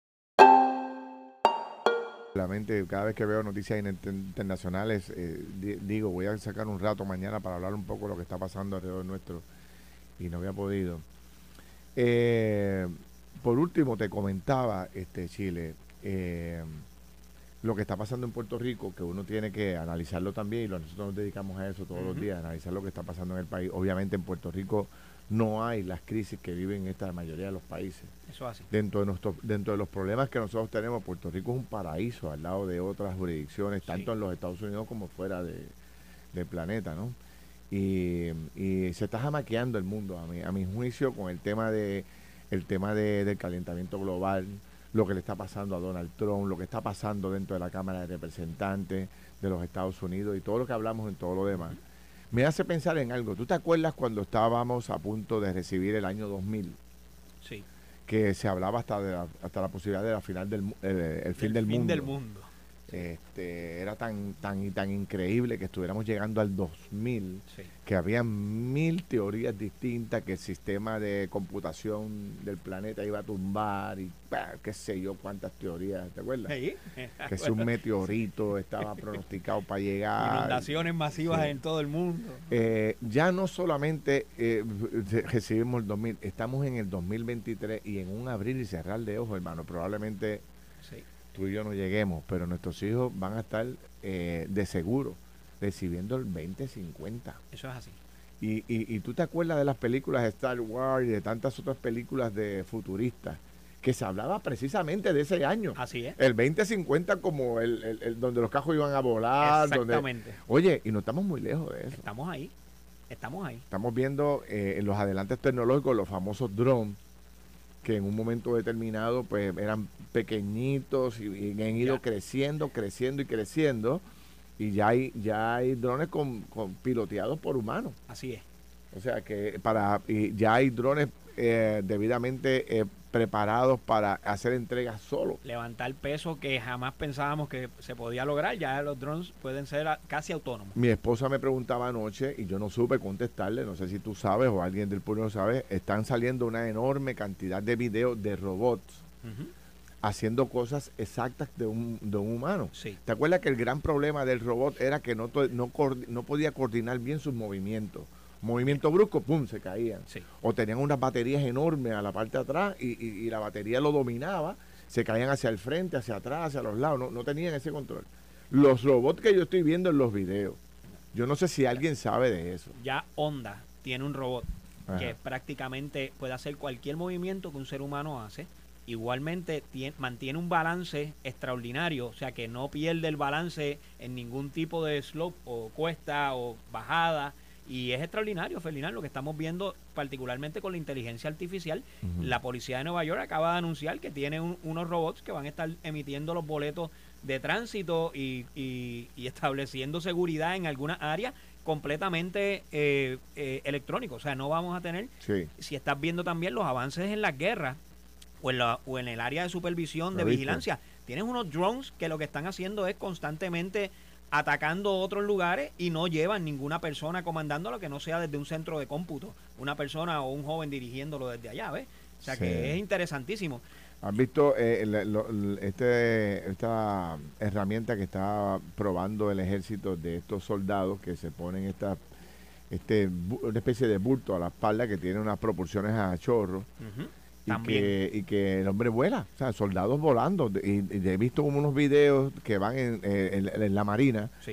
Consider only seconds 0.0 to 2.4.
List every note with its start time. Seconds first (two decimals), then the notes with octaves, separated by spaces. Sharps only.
0.39 C4 G4 A5
1.45 A#5
1.86 A#4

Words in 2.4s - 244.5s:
la mente, cada vez que veo noticias internacionales, eh, digo, voy a sacar un rato mañana para hablar un poco de lo que está pasando alrededor nuestro, y no había podido. Eh, por último, te comentaba, este Chile, lo que está pasando en Puerto Rico, que uno tiene que analizarlo también, y nosotros nos dedicamos a eso todos los días, analizar lo que está pasando en el país. Obviamente en Puerto Rico no hay las crisis que viven esta mayoría de los países. Eso así. Dentro de, nuestro, dentro de los problemas que nosotros tenemos, Puerto Rico es un paraíso al lado de otras jurisdicciones, tanto en los Estados Unidos como fuera de, del planeta, ¿no? Y, se está jamaqueando el mundo, a mi, a mi juicio, con el tema de el tema de, del calentamiento global, lo que le está pasando a Donald Trump, lo que está pasando dentro de la Cámara de Representantes de los Estados Unidos y todo lo que hablamos en todo lo demás me hace pensar en algo. ¿Tú te acuerdas cuando estábamos a punto de recibir el año 2000? Sí. Que se hablaba hasta de la, hasta la posibilidad de la final del eh, el, fin del fin del mundo. Este, era tan, tan y tan increíble que estuviéramos llegando al 2000, que había mil teorías distintas, que el sistema de computación del planeta iba a tumbar y qué sé yo cuántas teorías, ¿te acuerdas? Que si un meteorito estaba pronosticado para llegar. Inundaciones masivas en todo el mundo. Eh, ya no solamente eh, recibimos el 2000, estamos en el 2023 y en un abrir y cerrar de ojos, hermano, probablemente tú y yo no lleguemos, pero nuestros hijos van a estar eh, de seguro recibiendo el 2050. Eso es así. Y, y, tú te acuerdas de las películas de Star Wars y de tantas otras películas de futuristas que se hablaba precisamente de ese año. Así es. El 2050 como el, el, donde los cajos iban a volar. Exactamente. oye, y no estamos muy lejos de eso. Estamos ahí. Estamos ahí. Estamos viendo eh, en los adelantes tecnológicos los famosos drones que en un momento determinado pues eran pequeñitos y, han ido creciendo, creciendo y creciendo y ya hay ya hay drones con, piloteados por humanos. Así es. O sea que para y ya hay drones eh, debidamente eh, preparados para hacer entregas solo. Levantar peso que jamás pensábamos que se podía lograr. Ya los drones pueden ser casi autónomos. Mi esposa me preguntaba anoche y yo no supe contestarle. No sé si tú sabes o alguien del pueblo lo sabe. Están saliendo una enorme cantidad de videos de robots. Haciendo cosas exactas de un, de un humano. Sí. ¿Te acuerdas que el gran problema del robot era que no, no, no podía coordinar bien sus movimientos? Movimiento brusco, ¡pum!, se caían. O tenían unas baterías enormes a la parte de atrás y, la batería lo dominaba, se caían hacia el frente, hacia atrás, hacia los lados, no, no tenían ese control. Los robots que yo estoy viendo en los videos, yo no sé si alguien sabe de eso. Ya Honda tiene un robot que prácticamente puede hacer cualquier movimiento que un ser humano hace. Igualmente mantiene un balance extraordinario, o sea que no pierde el balance en ningún tipo de slope o cuesta o bajada Y es extraordinario, Ferdinand, lo que estamos viendo, particularmente con la inteligencia artificial. La policía de Nueva York acaba de anunciar que tiene unos robots que van a estar emitiendo los boletos de tránsito y, y, estableciendo seguridad en algunas áreas completamente eh, eh, electrónico. O sea, no vamos a tener, si estás viendo también los avances en las guerras o en, la, o en el área de supervisión, de vigilancia, tienes unos drones que lo que están haciendo es constantemente atacando otros lugares y no llevan ninguna persona comandándolo que no sea desde un centro de cómputo, una persona o un joven dirigiéndolo desde allá, ¿ves? O sea que es interesantísimo. ¿Has visto eh, este, esta herramienta que está probando el ejército de estos soldados que se ponen esta, este, una especie de bulto a la espalda que tiene unas proporciones a chorro? Y que, y que el hombre vuela, o sea, soldados volando. Y, he visto como unos videos que van en, en, la marina,